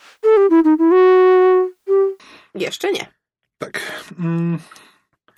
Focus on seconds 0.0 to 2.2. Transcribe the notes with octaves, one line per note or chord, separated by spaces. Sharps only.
A4
G4
E4
D#4
E4
F#4
G4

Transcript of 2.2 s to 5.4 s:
jeszcze nie. Tak. Mm.